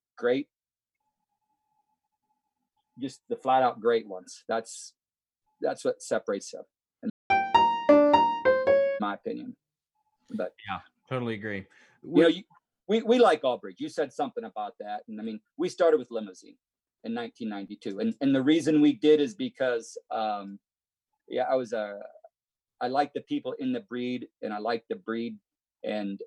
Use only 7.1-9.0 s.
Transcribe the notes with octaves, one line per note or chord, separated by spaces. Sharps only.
G5
A#5
D4
A#5
C5
C#5